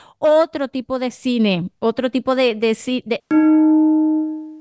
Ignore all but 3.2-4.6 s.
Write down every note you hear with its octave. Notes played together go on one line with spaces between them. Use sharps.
D#4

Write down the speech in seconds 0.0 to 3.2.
otro tipo de cine, otro tipo de, de,